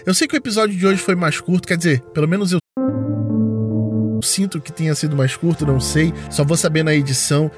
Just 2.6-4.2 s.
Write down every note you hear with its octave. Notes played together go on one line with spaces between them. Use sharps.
C4
A2 D4
A2
A3
A2
A2 D#4
A3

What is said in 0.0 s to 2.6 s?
Eu sei que o episódio de hoje foi mais curto, quer dizer, pelo menos eu